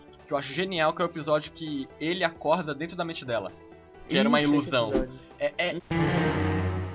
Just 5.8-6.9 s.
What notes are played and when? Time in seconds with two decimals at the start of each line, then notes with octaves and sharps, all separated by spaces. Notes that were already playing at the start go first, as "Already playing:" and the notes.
5.91 E3
6.00 D3
6.08 F3
6.17 D#3
6.26 F#2